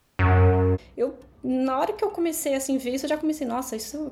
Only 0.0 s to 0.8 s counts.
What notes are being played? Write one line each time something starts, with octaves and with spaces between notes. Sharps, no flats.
F#2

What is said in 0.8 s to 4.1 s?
eu, na hora que eu comecei, assim, ver isso, eu já comecei, nossa, isso, eu